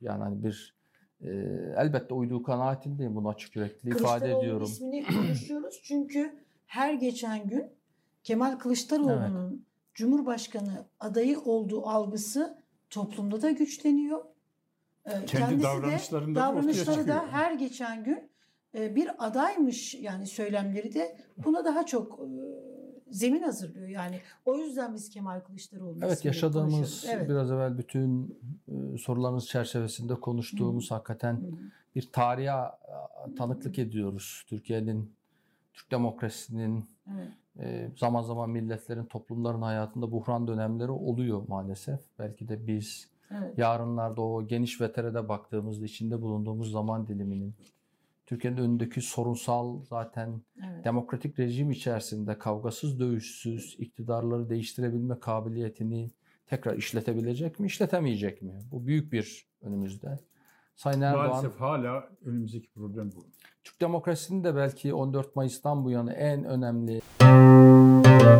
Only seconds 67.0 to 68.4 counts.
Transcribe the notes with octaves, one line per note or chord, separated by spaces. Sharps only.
C3
C3
A#2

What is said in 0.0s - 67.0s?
Yani hani bir e, elbette uyduğu kanaatindeyim. Bunu açık yürekli ifade ediyorum. ismini konuşuyoruz çünkü her geçen gün Kemal Kılıçdaroğlu'nun evet. Cumhurbaşkanı adayı olduğu algısı toplumda da güçleniyor. Kendi Kendisi davranışlarında de, davranışları da her geçen gün bir adaymış yani söylemleri de buna daha çok zemin hazırlıyor. Yani o yüzden biz Kemal Kılıçdaroğlu'nu Evet yaşadığımız evet. biraz evvel bütün e, sorularınız çerçevesinde konuştuğumuz Hı. hakikaten Hı. bir tarihe tanıklık ediyoruz. Türkiye'nin Türk demokrasisinin evet. e, zaman zaman milletlerin, toplumların hayatında buhran dönemleri oluyor maalesef. Belki de biz evet. yarınlarda o geniş veterede baktığımızda içinde bulunduğumuz zaman diliminin Türkiye'nin önündeki sorunsal zaten evet. demokratik rejim içerisinde kavgasız dövüşsüz iktidarları değiştirebilme kabiliyetini tekrar işletebilecek mi, işletemeyecek mi? Bu büyük bir önümüzde. Sayın Erdoğan, Maalesef hala önümüzdeki problem bu. Türk demokrasinin de belki 14 Mayıs'tan bu yana en önemli